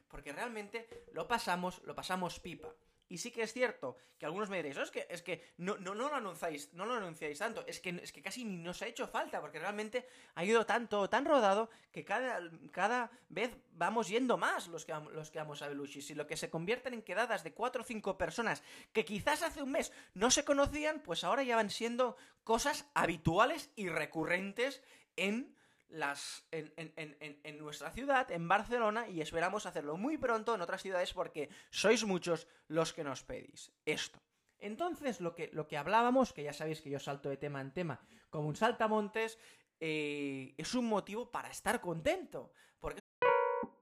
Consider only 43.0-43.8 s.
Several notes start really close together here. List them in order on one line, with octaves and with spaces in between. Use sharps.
B4 C#5 A#4